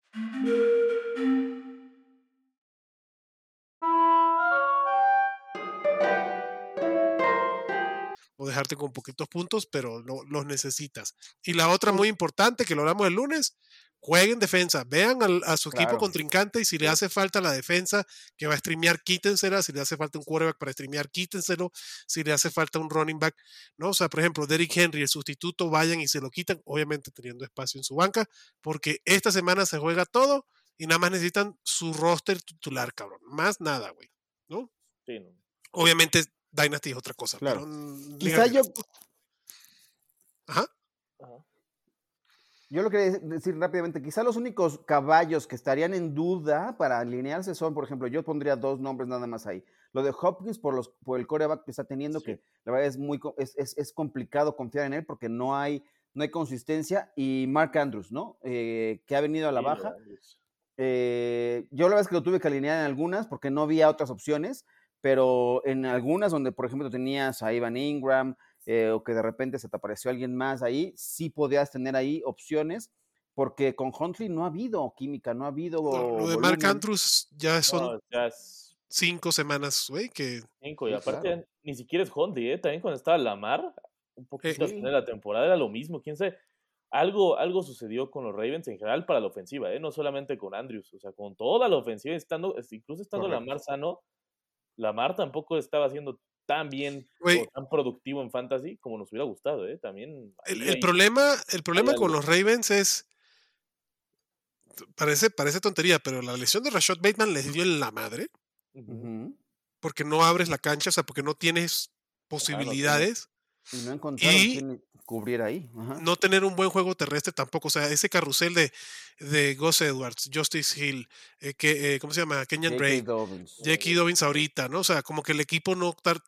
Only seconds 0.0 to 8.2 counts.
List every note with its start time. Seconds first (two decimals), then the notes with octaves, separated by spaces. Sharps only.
0.14 A3
0.32 C4
0.45 A#4
0.89 A#4
1.15 C4
3.83 E4
4.38 F5
4.51 C#5
4.86 G5
5.55 G#4
5.84 D5
6.00 G4 B4 F#5
6.77 E4 C#5
7.19 A#4 C5
7.69 G4 G#4